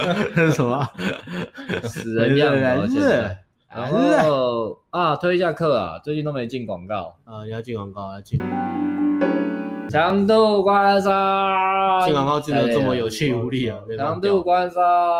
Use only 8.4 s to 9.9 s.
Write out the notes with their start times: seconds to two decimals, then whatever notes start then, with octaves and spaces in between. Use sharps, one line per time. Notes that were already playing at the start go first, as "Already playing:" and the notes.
Already playing: G2 F#3 B3
8.52 C#4
8.66 E4
8.75 D4
8.98 D4
9.21 F#3 A3 C#4 E4 G4 B4